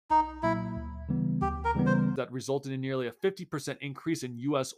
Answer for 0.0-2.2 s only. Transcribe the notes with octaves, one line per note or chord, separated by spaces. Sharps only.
B1 D#4
A#2 F#3 A#3 E4
D2
C#3 E3 G3 B3
D2 G4
A#4
C#3 E3 G3 B3
C5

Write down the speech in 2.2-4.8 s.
That resulted in nearly a 50% increase in U.S.